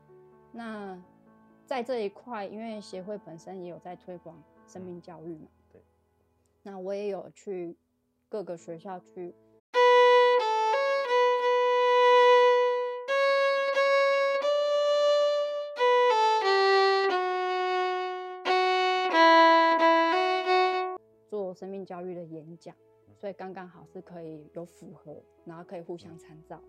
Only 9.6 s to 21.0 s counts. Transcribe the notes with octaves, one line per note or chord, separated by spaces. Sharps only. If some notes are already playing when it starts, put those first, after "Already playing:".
B4
A4
C#5
B4
B4
C#5
C#5
D5
B4
A4
G4
F#4
F#4
E4
E4
F#4
F#4